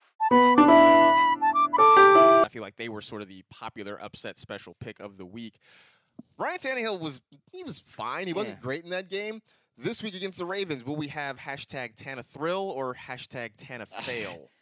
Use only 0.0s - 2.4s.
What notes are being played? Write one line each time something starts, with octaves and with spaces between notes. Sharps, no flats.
A5
B3 B5
D4 D6
E4 B5
A5
D6
B5
A4 D6
G4
E4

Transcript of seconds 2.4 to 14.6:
I feel like they were sort of the popular upset special pick of the week. Ryan Tannehill was he was fine. He wasn't Yeah. great in that game. This week against the Ravens, will we have hashtag Tana thrill or hashtag Tana fail?